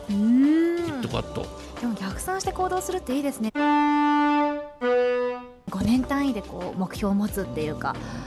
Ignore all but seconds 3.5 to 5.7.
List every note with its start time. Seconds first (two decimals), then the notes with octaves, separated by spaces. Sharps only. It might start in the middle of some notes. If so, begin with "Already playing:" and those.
3.56 D4
4.82 B3